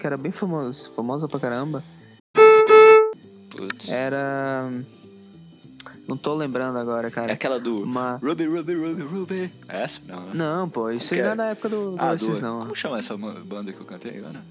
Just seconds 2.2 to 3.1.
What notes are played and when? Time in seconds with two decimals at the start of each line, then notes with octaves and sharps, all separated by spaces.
2.37 A4
2.68 A4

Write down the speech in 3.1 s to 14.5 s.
Putz. Era. Não tô lembrando agora, É cara. aquela do. Uma. Ruby, Ruby, Ruby, Ruby. É essa? Não, né? Não, pô, isso aí não é? é da época do, do Ah, Oasis, do... não. Como chama essa banda que eu cantei agora?